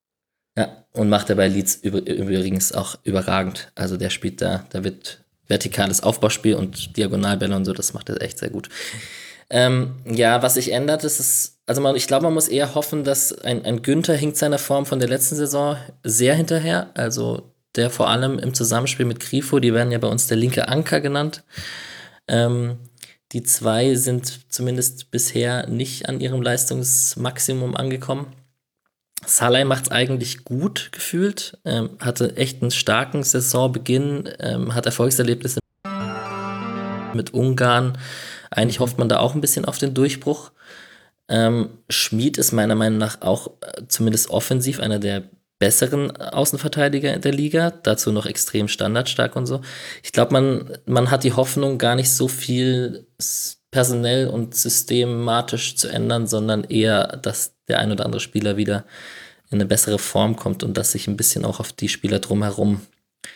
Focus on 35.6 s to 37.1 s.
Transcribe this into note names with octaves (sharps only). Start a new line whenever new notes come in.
G3 E6
A2 F6
A2 E6
D6
G3
E6
G3
A#3
G3
A2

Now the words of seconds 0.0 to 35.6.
Ja, und macht er bei Leeds übrigens auch überragend. Also der spielt da, da wird vertikales Aufbauspiel und Diagonalbälle und so, das macht er echt sehr gut. Ähm, ja, was sich ändert, ist es, also man, ich glaube, man muss eher hoffen, dass ein, ein Günther hinkt seiner Form von der letzten Saison sehr hinterher. Also der vor allem im Zusammenspiel mit Grifo, die werden ja bei uns der linke Anker genannt. Ähm, die zwei sind zumindest bisher nicht an ihrem Leistungsmaximum angekommen. Salai macht es eigentlich gut gefühlt, ähm, hatte echt einen starken Saisonbeginn, ähm, hat Erfolgserlebnisse